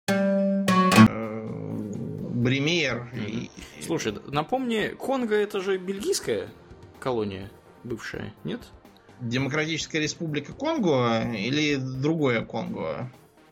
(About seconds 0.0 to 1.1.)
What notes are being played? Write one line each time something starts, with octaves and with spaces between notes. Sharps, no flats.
G3
F#3
F#2 A2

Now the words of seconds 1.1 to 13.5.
Бремейер. Mm-hmm. Слушай, напомни, Конго это же бельгийская колония бывшая, нет? Демократическая республика Конго или другое Конго?